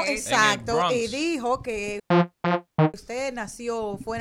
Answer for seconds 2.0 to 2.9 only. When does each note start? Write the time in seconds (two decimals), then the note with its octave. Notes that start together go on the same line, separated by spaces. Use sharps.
2.10 F3
2.44 F3
2.78 D#3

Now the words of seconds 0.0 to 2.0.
exacto, y dijo que